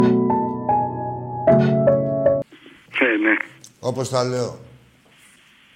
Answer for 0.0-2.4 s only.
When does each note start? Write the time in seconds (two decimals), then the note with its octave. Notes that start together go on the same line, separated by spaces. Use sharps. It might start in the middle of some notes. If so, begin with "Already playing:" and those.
Already playing: B2 F#3 A3 B5
0.30 A5
0.69 G#5
1.47 C#3 F#3 A3 E5
1.87 C#5
2.26 C#5